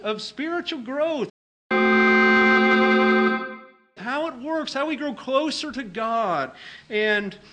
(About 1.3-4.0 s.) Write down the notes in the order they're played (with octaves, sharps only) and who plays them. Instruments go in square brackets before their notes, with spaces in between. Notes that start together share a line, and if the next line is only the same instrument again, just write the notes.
[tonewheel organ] A3 F#4 D#6 [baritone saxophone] C4